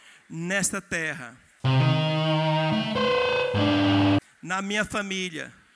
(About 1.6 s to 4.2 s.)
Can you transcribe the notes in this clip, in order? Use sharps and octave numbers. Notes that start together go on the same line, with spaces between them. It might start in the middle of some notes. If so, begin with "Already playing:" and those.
C3
D#3
A3
B4 C5
G#2 D4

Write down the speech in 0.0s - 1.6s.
nesta terra,